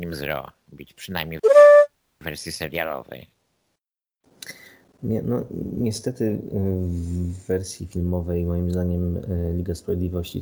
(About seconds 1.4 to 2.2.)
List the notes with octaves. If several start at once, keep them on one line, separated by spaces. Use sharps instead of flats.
A4
C#5
D5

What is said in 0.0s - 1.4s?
nim zrobić, przynajmniej